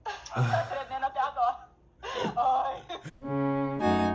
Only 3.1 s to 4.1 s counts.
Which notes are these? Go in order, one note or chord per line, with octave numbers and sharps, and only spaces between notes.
C#3 C#4
F#2 A3 D#4 F#4 G#5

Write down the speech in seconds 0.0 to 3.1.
tá tremendo até agora. Ai,